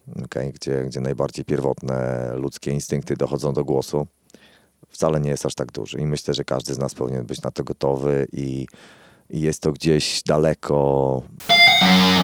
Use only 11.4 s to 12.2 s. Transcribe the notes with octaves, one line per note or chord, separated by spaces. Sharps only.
F5
F#5
F#2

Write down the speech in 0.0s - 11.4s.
okay? gdzie, gdzie najbardziej pierwotne ludzkie instynkty dochodzą do głosu, wcale nie jest aż tak duży. I myślę, że każdy z nas powinien być na to gotowy i, i jest to gdzieś daleko,